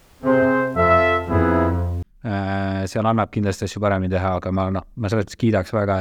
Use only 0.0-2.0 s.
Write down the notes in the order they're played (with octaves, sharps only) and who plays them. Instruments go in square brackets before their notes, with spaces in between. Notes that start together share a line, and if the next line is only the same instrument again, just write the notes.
[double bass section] C3 [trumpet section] C4 G#4 C5
[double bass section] F2 [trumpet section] F4 A4 E5
[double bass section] F2 [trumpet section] B3 E4 G#4 B4 E5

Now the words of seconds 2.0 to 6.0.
Äh, seal annab kindlasti asju paremini teha, aga ma noh, ma selles mõttes kiidaks väga,